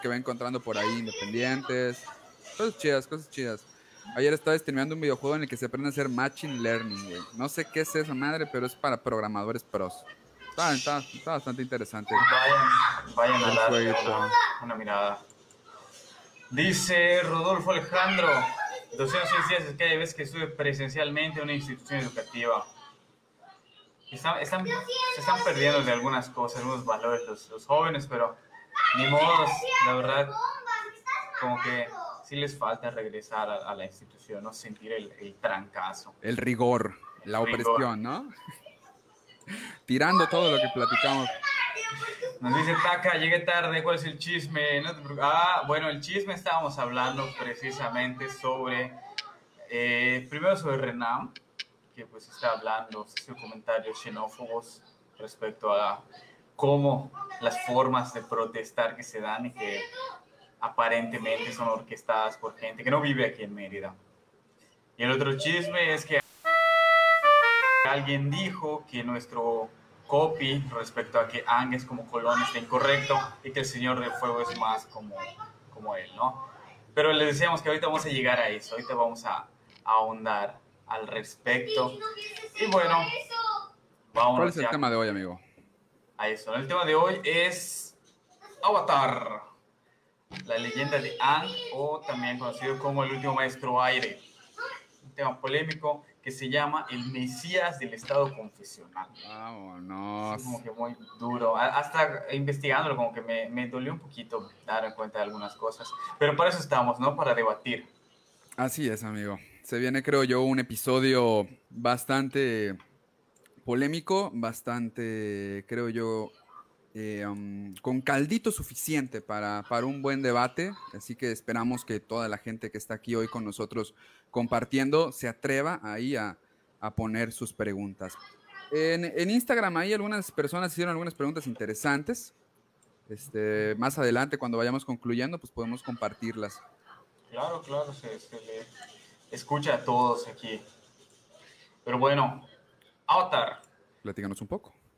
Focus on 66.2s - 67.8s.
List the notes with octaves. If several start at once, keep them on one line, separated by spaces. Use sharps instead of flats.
E5
D5
A#4
C5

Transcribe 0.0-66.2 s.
que va encontrando por ahí independientes. Cosas chidas, cosas chidas. Ayer estaba streameando un videojuego en el que se aprende a hacer Machine Learning, güey. No sé qué es esa madre, pero es para programadores pros. Está, está, está bastante interesante. Vayan, vayan a darle una mirada. Dice Rodolfo Alejandro, 206 días es que hay veces que estuve presencialmente en una institución educativa. Están, están- se están perdiendo de algunas cosas, algunos valores los, los jóvenes, pero ni modo, la verdad, como que sí les falta regresar a, a la institución, no sentir el, el trancazo. El rigor, la Rigor. opresión, ¿no? Tirando todo lo que platicamos. Nos dice Taka, llegué tarde, ¿cuál es el chisme? Ah, bueno, el chisme estábamos hablando precisamente sobre, eh, primero sobre Renam, que pues está hablando, haciendo comentarios xenófobos respecto a cómo las formas de protestar que se dan y que aparentemente son orquestadas por gente que no vive aquí en Mérida. Y el otro chisme es que